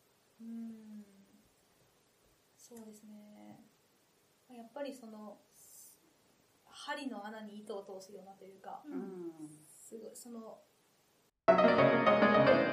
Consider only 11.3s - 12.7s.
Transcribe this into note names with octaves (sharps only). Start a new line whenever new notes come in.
F#3 E5
D#5
A#3 D5
C#3 C#5 D#5
A#3
G#3 C#5 D#5
G#3 D5
C#3 D#5
E3 C5 D5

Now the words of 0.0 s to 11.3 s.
う。うーん。そうですね。やっぱりその、針の穴に糸を通すようなというか、うんすごい、その、